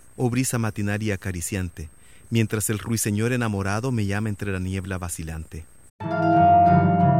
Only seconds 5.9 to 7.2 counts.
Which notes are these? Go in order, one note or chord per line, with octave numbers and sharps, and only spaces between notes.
G#2 E3 A5
F5
F5
F#2 D#3
G2 D3 F3 F5
C#3 E3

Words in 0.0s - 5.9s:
oh brisa matinal y acariciante, mientras el ruiseñor enamorado me llama entre la niebla vacilante.